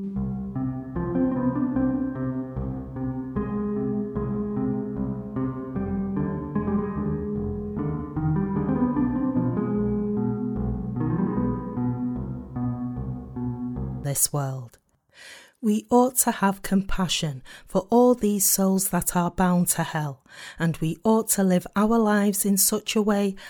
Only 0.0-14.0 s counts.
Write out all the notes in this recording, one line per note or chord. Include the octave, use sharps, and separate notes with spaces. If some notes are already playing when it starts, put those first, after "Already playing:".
Already playing: G3
C2
C3
C2 F3
C4
C4
C3 B3
D4
C2 C4
C3
C2
C3
C2 G#3
C3
C2 G#3
C3
C2
C3
F1 G3
D#2 D3
F1 G#3
G3
G#3
D#2 D3
F1
D#2 D3
F1 D#3
G3
D#2 D3 G#3
C4
B3
B1 D4
C4
B2 F3
G#3
B1
B2
B1
B2 D#3
F3
G3
G#3
B1 B3
B2
C2
B2
C2
B2
C2